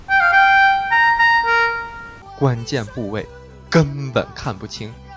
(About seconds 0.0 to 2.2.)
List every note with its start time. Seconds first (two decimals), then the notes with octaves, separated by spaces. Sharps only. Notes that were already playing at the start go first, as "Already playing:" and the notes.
0.10 G5
0.20 F5
0.33 G5
0.91 A#5
1.19 A#5
1.46 A#4